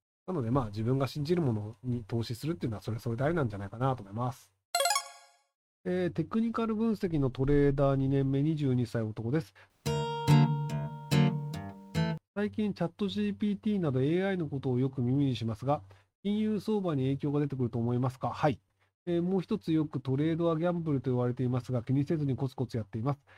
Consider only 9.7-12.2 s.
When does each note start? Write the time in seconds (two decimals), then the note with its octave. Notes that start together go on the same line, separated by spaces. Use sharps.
9.86 D2 A#4
10.28 D3 F#3 A#3
10.70 D2
11.11 D3 F#3 A#3
11.54 G2
11.95 E3 A3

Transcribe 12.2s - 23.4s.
最近チャット GPT など AI のことをよく耳にしますが、金融相場に影響が出てくると思いますか？はい。えー、もう一つよくトレードはギャンブルと言われていますが、気にせずにコツコツやっています。